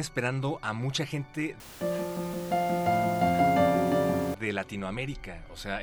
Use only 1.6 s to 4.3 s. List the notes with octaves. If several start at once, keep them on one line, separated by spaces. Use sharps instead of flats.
F3 D5
F3
F3
F3
F3 F5
F3
A2 F5
F3
F2 F5
C#3 F5
F2 D5
F#3
C#3 D5
F2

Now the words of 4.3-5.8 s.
de Latinoamérica. O sea,